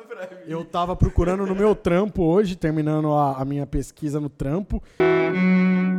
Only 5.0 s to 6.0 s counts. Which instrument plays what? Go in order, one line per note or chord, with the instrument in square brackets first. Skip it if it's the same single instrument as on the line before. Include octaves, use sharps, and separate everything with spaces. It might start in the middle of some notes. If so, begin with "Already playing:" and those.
Already playing: [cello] E3 [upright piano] F#4
[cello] F#3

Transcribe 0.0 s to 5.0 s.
mim. Eu tava procurando no meu trampo hoje, terminando a, a minha pesquisa no trampo.